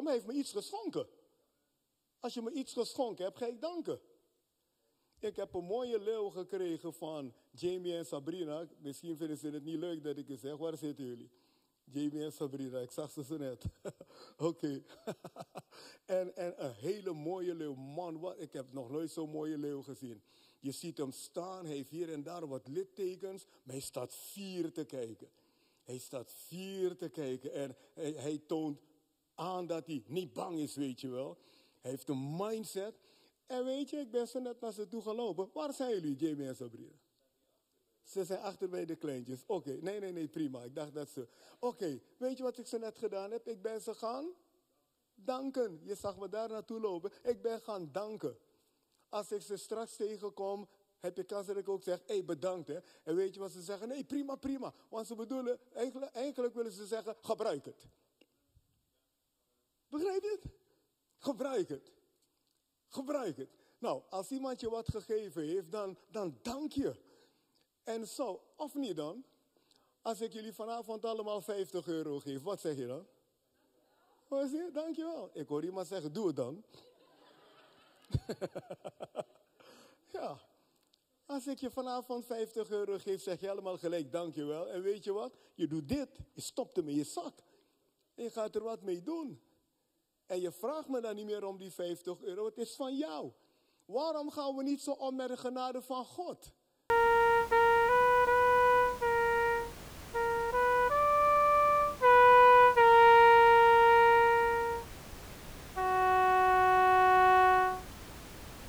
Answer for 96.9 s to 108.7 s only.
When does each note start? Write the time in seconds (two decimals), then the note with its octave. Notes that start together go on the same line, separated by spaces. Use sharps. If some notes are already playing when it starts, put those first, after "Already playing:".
Already playing: A#4
97.52 A#4
97.89 B4
98.27 B4
99.02 A#4
100.15 A#4
100.52 B4
100.90 D5
102.03 B4
102.78 A#4
105.78 F#4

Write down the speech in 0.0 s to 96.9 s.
Hij heeft me iets geschonken. Als je me iets geschonken hebt, ga ik danken. Ik heb een mooie leeuw gekregen van Jamie en Sabrina. Misschien vinden ze het niet leuk dat ik het zeg. Waar zitten jullie? Jamie en Sabrina, ik zag ze zo net. Oké. en, en een hele mooie leeuw. Man, wat, ik heb nog nooit zo'n mooie leeuw gezien. Je ziet hem staan, hij heeft hier en daar wat littekens, maar hij staat vier te kijken. Hij staat vier te kijken en hij, hij toont aan dat hij niet bang is, weet je wel. Hij heeft een mindset. En weet je, ik ben zo net naar ze toe gelopen. Waar zijn jullie, Jamie en Sabrina? Ze zijn achter bij de kleintjes. Oké, nee, nee, nee, prima. Ik dacht dat ze. Oké, weet je wat ik zo net gedaan heb? Ik ben ze gaan danken. Je zag me daar naartoe lopen. Ik ben gaan danken. Als ik ze straks tegenkom, heb je kans dat ik ook zeg, hé, hey, bedankt. Hè. En weet je wat ze zeggen? Nee, prima, prima. Want ze bedoelen, eigenlijk, eigenlijk willen ze zeggen, gebruik het. Begrijp je het? Gebruik het. Gebruik het. Nou, als iemand je wat gegeven heeft, dan, dan dank je. En zo, of niet dan? Als ik jullie vanavond allemaal 50 euro geef, wat zeg je dan? Wat zeg je? Dankjewel. Ik hoor iemand zeggen, doe het dan. ja. Als ik je vanavond 50 euro geef, zeg je helemaal gelijk dankjewel. En weet je wat? Je doet dit. Je stopt hem in je zak. En je gaat er wat mee doen. En je vraagt me dan niet meer om die 50 euro. Het is van jou. Waarom gaan we niet zo om met de genade van God?